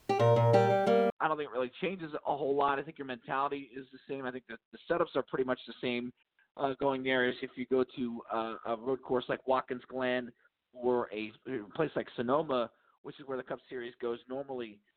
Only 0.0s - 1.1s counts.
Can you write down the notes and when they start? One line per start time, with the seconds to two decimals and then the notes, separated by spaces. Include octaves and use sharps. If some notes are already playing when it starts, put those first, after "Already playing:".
0.09 G4
0.19 A#2 A#4
0.36 A#2
0.53 G3 G4
0.70 G3
0.86 G3 A#3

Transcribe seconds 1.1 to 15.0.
I don't think it really changes a whole lot. I think your mentality is the same. I think that the setups are pretty much the same uh, going there as if you go to uh, a road course like Watkins Glen or a place like Sonoma, which is where the Cup Series goes normally